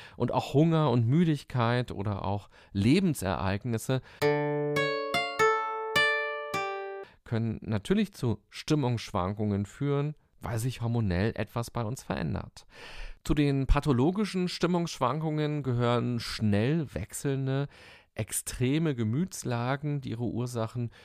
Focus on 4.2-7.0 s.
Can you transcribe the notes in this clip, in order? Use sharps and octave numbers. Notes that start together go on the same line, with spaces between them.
D3
C#5
F5
A4
D5
G4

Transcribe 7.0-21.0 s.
können natürlich zu Stimmungsschwankungen führen, weil sich hormonell etwas bei uns verändert. Zu den pathologischen Stimmungsschwankungen gehören schnell wechselnde, extreme Gemütslagen, die ihre Ursachen